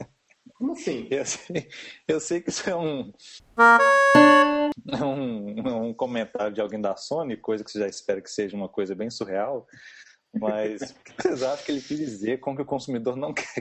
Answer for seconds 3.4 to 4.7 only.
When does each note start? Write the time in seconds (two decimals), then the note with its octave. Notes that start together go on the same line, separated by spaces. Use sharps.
3.59 A#3 A#4
3.79 C#5
4.15 D4